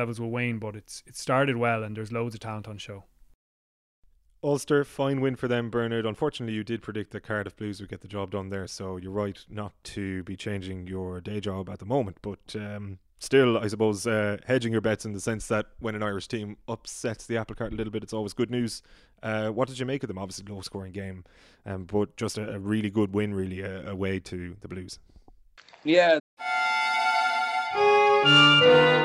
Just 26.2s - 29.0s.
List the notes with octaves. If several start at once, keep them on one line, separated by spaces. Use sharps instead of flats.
F5 F#5 A5
G#4 C#5
D3 D5 F6
D#3 B3 F4 B4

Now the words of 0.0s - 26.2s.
levels will wane, but it's it started well, and there's loads of talent on show. Ulster, fine win for them, Bernard. Unfortunately, you did predict that Cardiff Blues would get the job done there, so you're right not to be changing your day job at the moment. But um, still, I suppose, uh, hedging your bets in the sense that when an Irish team upsets the apple cart a little bit, it's always good news. Uh, what did you make of them? Obviously, low scoring game, um, but just a, a, really good win, really, uh, away to the Blues. Yeah,